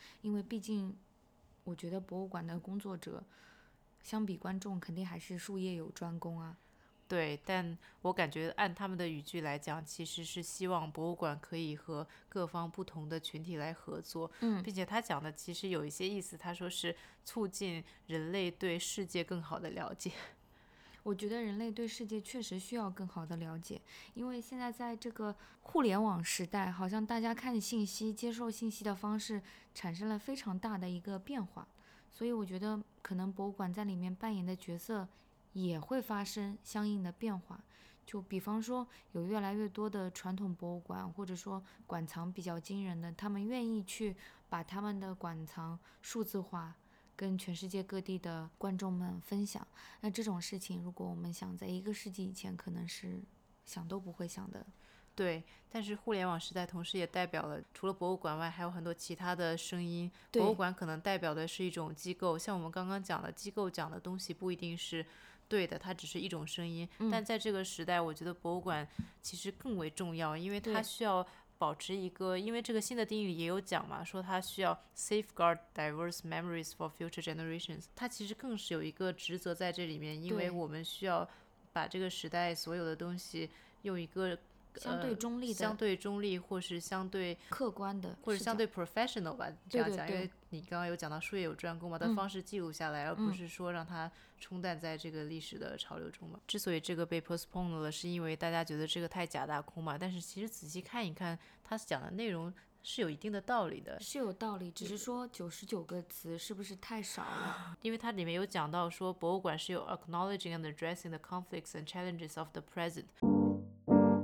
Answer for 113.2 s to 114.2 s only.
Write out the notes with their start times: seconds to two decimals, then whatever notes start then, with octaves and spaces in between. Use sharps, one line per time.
113.22 G2 D3 G3 A#3 D4
113.87 G2 D3 G3 A#3 D4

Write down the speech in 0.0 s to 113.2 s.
因为毕竟，我觉得博物馆的工作者相比观众，肯定还是术业有专攻啊。对，但我感觉按他们的语句来讲，其实是希望博物馆可以和各方不同的群体来合作，嗯，并且他讲的其实有一些意思，他说是促进人类对世界更好的了解。我觉得人类对世界确实需要更好的了解，因为现在在这个互联网时代，好像大家看信息、接受信息的方式产生了非常大的一个变化，所以我觉得可能博物馆在里面扮演的角色也会发生相应的变化。就比方说，有越来越多的传统博物馆，或者说馆藏比较惊人的，他们愿意去把他们的馆藏数字化。跟全世界各地的观众们分享，那这种事情，如果我们想在一个世纪以前，可能是想都不会想的。对，但是互联网时代同时也代表了，除了博物馆外，还有很多其他的声音。博物馆可能代表的是一种机构，像我们刚刚讲的，机构讲的东西不一定是对的，它只是一种声音。嗯但在这个时代，我觉得博物馆其实更为重要，因为它需要。保持一个，因为这个新的定义里也有讲嘛，说它需要 safeguard diverse memories for future generations。它其实更是有一个职责在这里面，因为我们需要把这个时代所有的东西用一个 相对中立的、相对中立，或是相对客观的，或者相对 professional 吧，这样讲，因为你刚刚有讲到术业有专攻嘛，的方式记录下来，而不是说让它冲淡在这个历史的潮流中嘛。之所以这个被 postponed 了，是因为大家觉得这个太假大空嘛，但是其实仔细看一看，他讲的内容 是有一定的道理的，是有道理，只是说九十九个词是不是太少了？因为它里面有讲到说，博物馆是有 acknowledging and addressing the conflicts and challenges of the present，